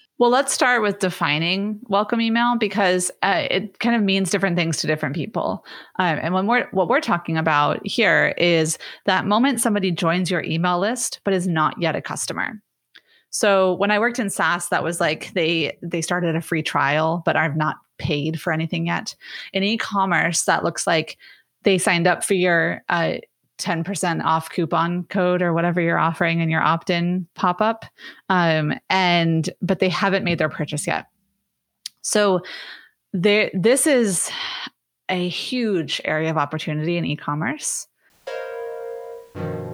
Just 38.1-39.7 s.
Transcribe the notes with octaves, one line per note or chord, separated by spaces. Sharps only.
A#4 C5 C#5 D#5 F5 B5
G2 B2 D#3 F3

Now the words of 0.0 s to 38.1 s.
Well, let's start with defining welcome email because uh, it kind of means different things to different people. Um, and when we're what we're talking about here is that moment somebody joins your email list but is not yet a customer. So when I worked in SaaS, that was like they they started a free trial, but I've not paid for anything yet. In e-commerce, that looks like they signed up for your uh, 10% off coupon code or whatever you're offering in your opt-in pop-up. Um, and but they haven't made their purchase yet. So there this is a huge area of opportunity in e-commerce.